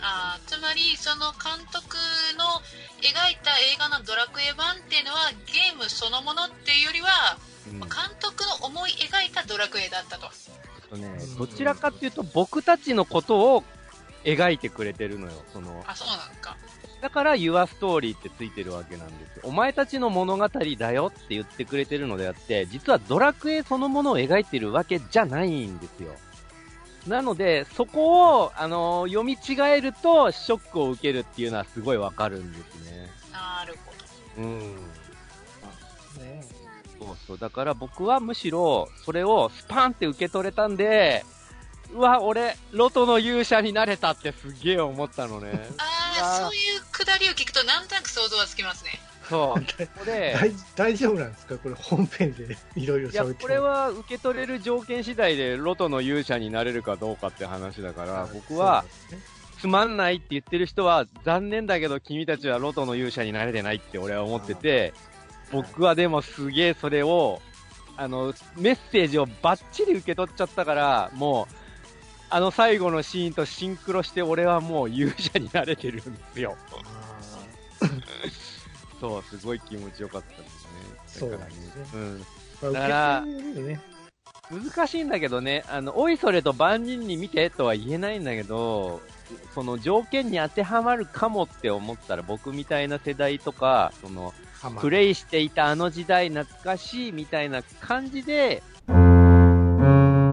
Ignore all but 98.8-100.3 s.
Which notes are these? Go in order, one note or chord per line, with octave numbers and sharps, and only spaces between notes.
F2
C#3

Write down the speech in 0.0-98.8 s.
あーつまり、その監督の描いた映画のドラクエ版っていうのは、ゲームそのものっていうよりは、うん監督の思い描いたドラクエだったと。とねう、んどちらかっていうと僕たちのことを描いてくれてるのよ。その、あ、そうなんか。だから Your Story ってついてるわけなんですよ。お前たちの物語だよって言ってくれてるのであって、実はドラクエそのものを描いてるわけじゃないんですよ。なので、そこを、あのー読み違えるとショックを受けるっていうのはすごいわかるんですね。なるほど。うん。ねそうそう。だから僕はむしろ、それをスパンって受け取れたんで、うわ、俺、ロトの勇者になれたってすげえ思ったのね。ああ、そういうくだりを聞くとなんとなく想像はつきますね。そう。これ、大大丈夫なんですか？これ本編でいろいろ喋ってこれは受け取れる条件次第でロトの勇者になれるかどうかって話だから、僕は、つまんないって言ってる人は、残念だけど君たちはロトの勇者になれてないって俺は思ってて、僕はでもすげえそれを、あの、メッセージをバッチリ受け取っちゃったから、もう、あの最後のシーンとシンクロして俺はもう勇者になれてるんですよ。あそう、すごい気持ちよかったですね。そうなんですねうん。ーだからね。難しいんだけどね、あの、おいそれと万人に見てとは言えないんだけど、その条件に当てはまるかもって思ったら僕みたいな世代とか、その、プレイしていたあの時代懐かしいみたいな感じで、